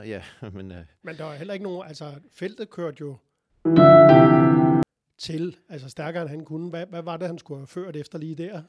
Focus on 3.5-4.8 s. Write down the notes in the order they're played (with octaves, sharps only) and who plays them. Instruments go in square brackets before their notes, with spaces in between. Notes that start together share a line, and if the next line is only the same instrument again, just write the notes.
[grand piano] E3
[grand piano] D3 F3 [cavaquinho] E5
[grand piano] C3 E3 [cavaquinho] G4